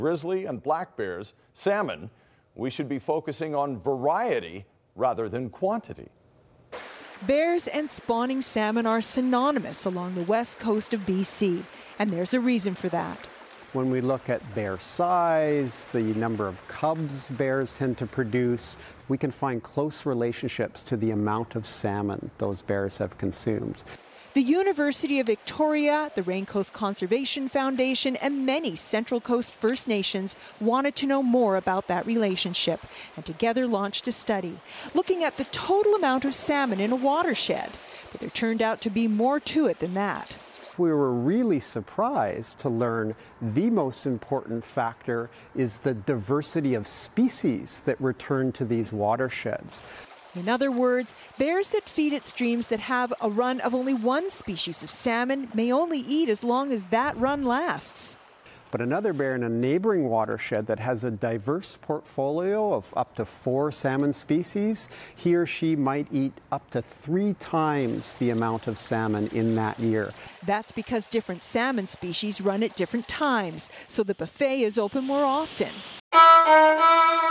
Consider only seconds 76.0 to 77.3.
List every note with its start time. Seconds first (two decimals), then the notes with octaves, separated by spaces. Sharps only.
76.13 E4
76.46 D#4
76.78 E4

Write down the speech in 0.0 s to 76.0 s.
grizzly and black bears, salmon, we should be focusing on variety rather than quantity. Bears and spawning salmon are synonymous along the west coast of BC, and there's a reason for that. When we look at bear size, the number of cubs bears tend to produce, we can find close relationships to the amount of salmon those bears have consumed. The University of Victoria, the Raincoast Conservation Foundation, and many Central Coast First Nations wanted to know more about that relationship and together launched a study looking at the total amount of salmon in a watershed. But there turned out to be more to it than that we were really surprised to learn the most important factor is the diversity of species that return to these watersheds. In other words, bears that feed at streams that have a run of only one species of salmon may only eat as long as that run lasts. But another bear in a neighboring watershed that has a diverse portfolio of up to four salmon species, he or she might eat up to three times the amount of salmon in that year. That's because different salmon species run at different times, so the buffet is open more often.